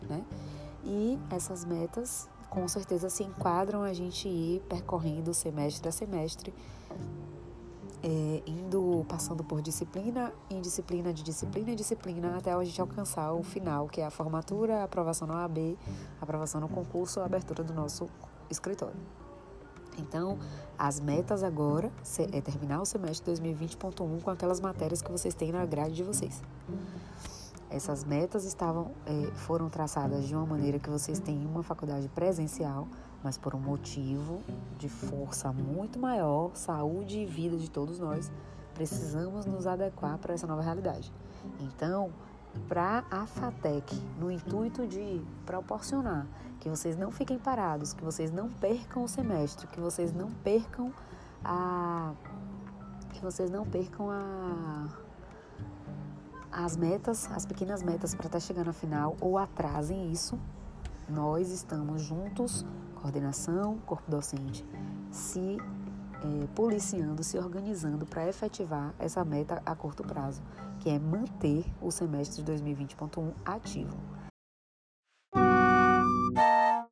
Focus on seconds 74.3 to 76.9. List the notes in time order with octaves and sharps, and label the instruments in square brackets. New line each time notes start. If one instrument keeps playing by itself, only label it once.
[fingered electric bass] B1 G2 B2 [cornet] F#4 [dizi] D6
[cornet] A#3 [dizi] D#5 [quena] A5